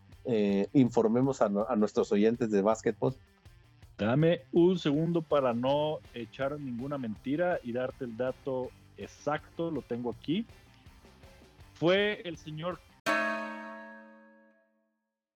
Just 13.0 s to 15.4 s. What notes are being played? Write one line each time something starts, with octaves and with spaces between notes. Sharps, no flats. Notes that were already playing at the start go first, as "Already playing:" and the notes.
A3 D#4 C#5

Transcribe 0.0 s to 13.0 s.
eh, informemos a, a nuestros oyentes de básquetbol? Dame un segundo para no echar ninguna mentira y darte el dato exacto, lo tengo aquí. Fue el señor